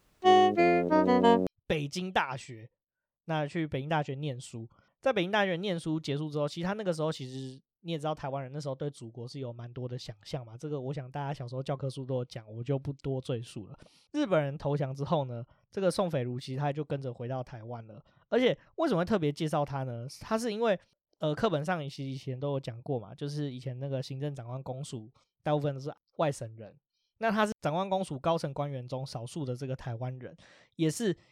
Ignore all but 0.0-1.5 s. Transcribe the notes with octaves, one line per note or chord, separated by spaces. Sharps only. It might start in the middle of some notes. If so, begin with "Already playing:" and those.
G#2 F#4
F2 F4
F#2 D#4
B3
A#3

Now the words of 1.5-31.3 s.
北京大学。那去北京大学念书，在北京大学念书结束之后，其实他那个时候其实。你也知道台湾人那时候对祖国是有蛮多的想象嘛，这个我想大家小时候教科书都有讲，我就不多赘述了。日本人投降之后呢，这个宋斐如其实他就跟着回到台湾了。而且为什么会特别介绍他呢？他是因为呃，课本上其实以前都有讲过嘛，就是以前那个行政长官公署大部分都是外省人，那他是长官公署高层官员中少数的这个台湾人，也是